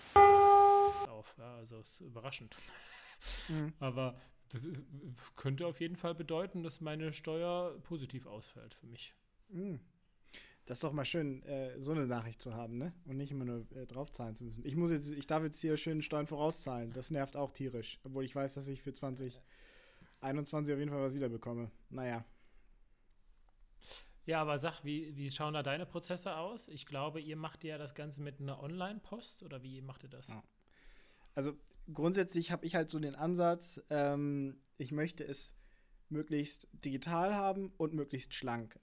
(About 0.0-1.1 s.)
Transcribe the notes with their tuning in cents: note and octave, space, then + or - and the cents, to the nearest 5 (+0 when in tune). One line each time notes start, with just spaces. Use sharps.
G4 +45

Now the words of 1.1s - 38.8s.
auf. Ja, also ist überraschend. Mhm. Aber das äh, könnte auf jeden Fall bedeuten, dass meine Steuer positiv ausfällt für mich. Mhm. Das ist doch mal schön, äh, so eine Nachricht zu haben, ne? Und nicht immer nur äh, draufzahlen zu müssen. Ich muss jetzt, ich darf jetzt hier schön Steuern vorauszahlen. Das nervt auch tierisch. Obwohl ich weiß, dass ich für 2021 auf jeden Fall was wiederbekomme. Naja. Ja, aber sag, wie, wie schauen da deine Prozesse aus? Ich glaube, ihr macht ja das Ganze mit einer Online-Post oder wie macht ihr das? Ja. Also grundsätzlich habe ich halt so den Ansatz, ähm, ich möchte es möglichst digital haben und möglichst schlank.